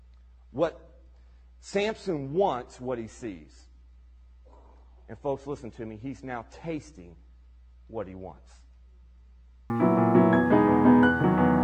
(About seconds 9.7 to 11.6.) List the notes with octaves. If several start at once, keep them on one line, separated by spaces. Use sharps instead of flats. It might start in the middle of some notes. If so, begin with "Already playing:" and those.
Already playing: A#2
F#3 B3 E4
A#2
F#3 B3 E4
E2 G#6
B2 G#3 B3 D#4
E2
B2 G#3 B3 D#4
E2 F#6
D#3 F#3
E2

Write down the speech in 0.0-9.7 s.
What Samson wants what he sees. And folks, listen to me. He's now tasting what he wants.